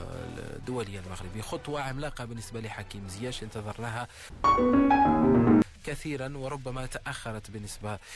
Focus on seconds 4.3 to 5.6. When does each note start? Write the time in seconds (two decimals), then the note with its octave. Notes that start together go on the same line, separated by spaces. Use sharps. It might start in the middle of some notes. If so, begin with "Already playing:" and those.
4.44 C#6
4.58 B3
4.73 C#4
4.90 G#5
5.05 D#2
5.22 C3
5.34 A#2
5.47 G#2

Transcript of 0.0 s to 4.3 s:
الدولي المغربي. خطوة عملاقة بالنسبة لحكيم زياش. انتظرناها